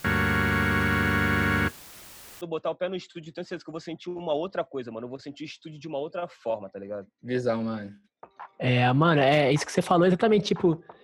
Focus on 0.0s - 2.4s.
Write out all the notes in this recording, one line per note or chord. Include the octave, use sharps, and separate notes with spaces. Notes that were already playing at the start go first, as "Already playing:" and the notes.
D2 G2 A#3 F#4 C#5